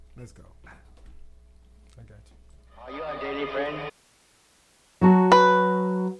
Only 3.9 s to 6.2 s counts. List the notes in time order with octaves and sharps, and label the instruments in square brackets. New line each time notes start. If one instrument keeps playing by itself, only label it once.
[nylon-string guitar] F#3 F#4 A5
[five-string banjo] B4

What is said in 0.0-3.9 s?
Let's go. I got you. Are you our daily friend?